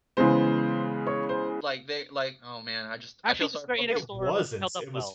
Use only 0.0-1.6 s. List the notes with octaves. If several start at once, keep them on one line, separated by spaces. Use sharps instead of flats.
C#3 E3 G#3 B3 C5
C#5
C5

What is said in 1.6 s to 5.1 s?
Like they, like oh man, I just Actually, I feel the sorry Square for Enix It store wasn't. held up It was well.